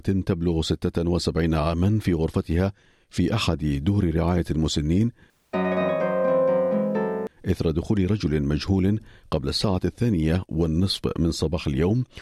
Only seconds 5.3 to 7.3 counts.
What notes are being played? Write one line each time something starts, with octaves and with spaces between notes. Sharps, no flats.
F#2 D#5
D#5
C#5
E3 C4 D#5
C#5
F#2 C5
E3 C4
F#2
E3 G#3
F#2 A4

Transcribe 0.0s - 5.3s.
تبلغ 76 عاما في غرفتها في أحد دور رعاية المسنين